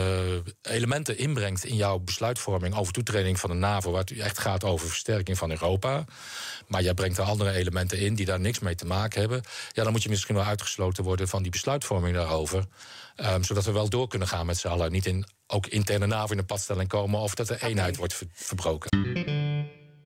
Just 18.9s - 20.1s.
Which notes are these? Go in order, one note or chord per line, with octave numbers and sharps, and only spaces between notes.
G2
B2
F3
D3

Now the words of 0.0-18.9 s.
elementen inbrengt in jouw besluitvorming over toetreding van de NAVO, waar het echt gaat over versterking van Europa, maar jij brengt er andere elementen in die daar niks mee te maken hebben, ja, dan moet je misschien wel uitgesloten worden van die besluitvorming daarover. Ehm, zodat we wel door kunnen gaan met z'n allen. Niet in ook interne NAVO in de padstelling komen of dat de eenheid wordt verbroken.